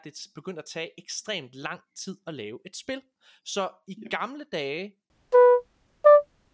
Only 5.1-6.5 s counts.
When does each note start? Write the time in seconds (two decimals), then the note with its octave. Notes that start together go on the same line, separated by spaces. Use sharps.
5.34 B4
6.05 D5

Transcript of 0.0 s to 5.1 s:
det begynder at tage ekstremt lang tid at lave et spil. Så i gamle dage,